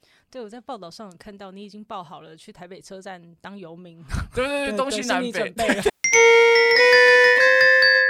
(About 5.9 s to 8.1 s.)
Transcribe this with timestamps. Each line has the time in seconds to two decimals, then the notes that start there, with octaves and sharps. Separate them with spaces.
6.04 C7
6.13 A#4 C#7
6.55 B6
6.71 B6
6.76 B4 A#6
6.93 A6
7.08 A6
7.24 A#6
7.39 C5 G#6
7.61 A6
7.82 G#6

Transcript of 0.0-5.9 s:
对，我在报道上有看到你已经报好了去台北车站当游民。对对对，东西南北。